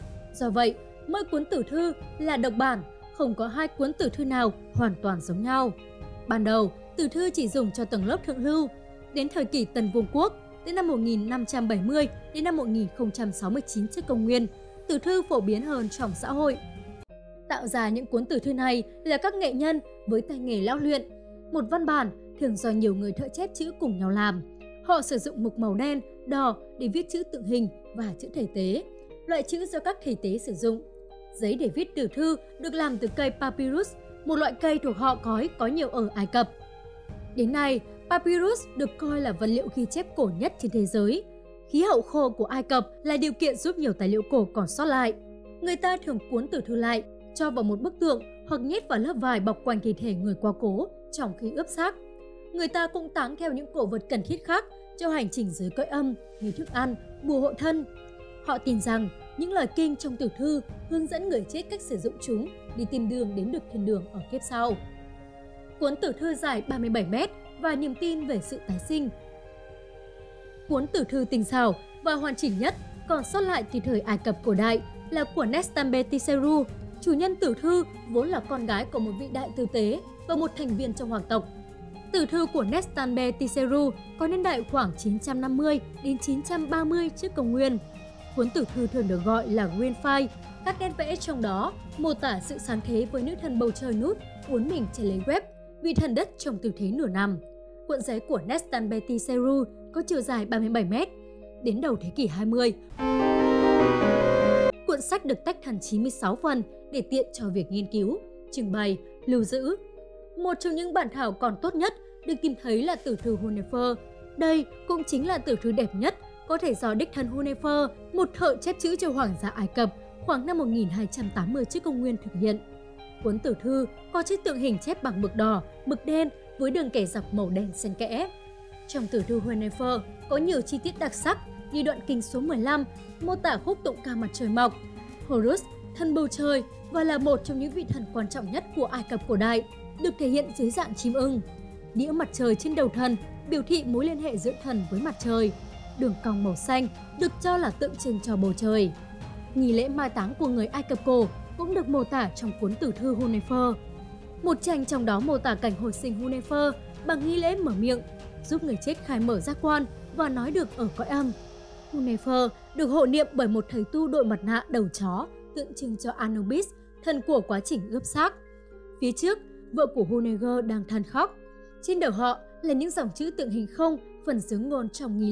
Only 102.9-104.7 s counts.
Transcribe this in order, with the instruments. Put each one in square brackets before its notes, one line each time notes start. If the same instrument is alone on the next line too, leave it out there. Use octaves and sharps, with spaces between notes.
[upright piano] C4 [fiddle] A4
[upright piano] D#4 G4
[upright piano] C4 [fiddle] A#4
[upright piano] D#4 G4
[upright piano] B2 [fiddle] B4
[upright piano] G#3 C#4
[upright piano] B2 [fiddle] C5
[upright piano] G#3 C#4